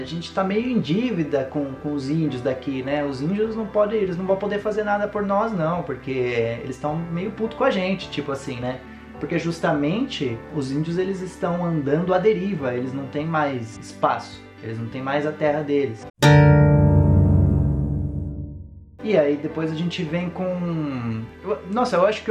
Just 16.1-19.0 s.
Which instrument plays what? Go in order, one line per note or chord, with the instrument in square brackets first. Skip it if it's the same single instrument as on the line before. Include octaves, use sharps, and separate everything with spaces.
[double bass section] F1 C#2 F#2 [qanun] D3 A#4